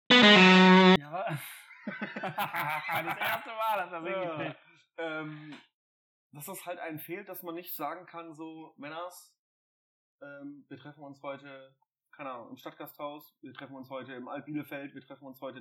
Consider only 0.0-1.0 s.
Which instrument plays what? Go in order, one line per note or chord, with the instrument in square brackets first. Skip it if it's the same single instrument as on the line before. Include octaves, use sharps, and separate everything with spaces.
[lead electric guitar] B3
G#3
F#3